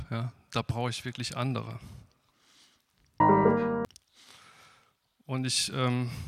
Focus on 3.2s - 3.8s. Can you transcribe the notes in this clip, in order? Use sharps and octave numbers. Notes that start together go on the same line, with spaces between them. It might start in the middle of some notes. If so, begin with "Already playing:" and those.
Already playing: G#1 D#3 A#5 B5
G3
A#3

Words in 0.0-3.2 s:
Ja. Da brauche ich wirklich andere.